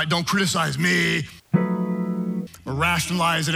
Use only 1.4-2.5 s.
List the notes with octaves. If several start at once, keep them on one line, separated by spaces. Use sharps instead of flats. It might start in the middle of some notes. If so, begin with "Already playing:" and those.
F3 F#3 A3 D#4 B4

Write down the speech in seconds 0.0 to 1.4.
Don't criticize me.